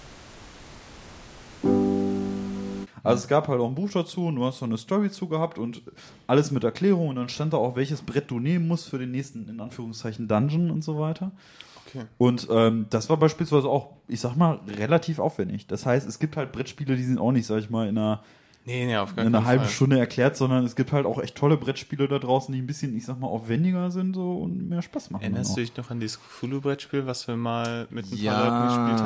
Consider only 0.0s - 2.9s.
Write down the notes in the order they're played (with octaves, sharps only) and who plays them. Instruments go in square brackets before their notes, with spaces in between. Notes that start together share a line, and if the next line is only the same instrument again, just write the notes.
[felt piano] G2 G3 B3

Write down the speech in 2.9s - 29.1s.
Also es gab halt auch ein Buch dazu und du hast so eine Story zu gehabt und alles mit Erklärung und dann stand da auch, welches Brett du nehmen musst für den nächsten, in Anführungszeichen, Dungeon und so weiter. Okay. Und ähm, das war beispielsweise auch, ich sag mal, relativ aufwendig. Das heißt, es gibt halt Brettspiele, die sind auch nicht, sag ich mal, in einer Nee, nee, auf gar in einer halben Fall. Stunde erklärt, sondern es gibt halt auch echt tolle Brettspiele da draußen, die ein bisschen, ich sag mal, aufwendiger sind so und mehr Spaß machen. Erinnerst du dich noch an dieses Cthulhu-Brettspiel, was wir mal mit ein paar Leuten gespielt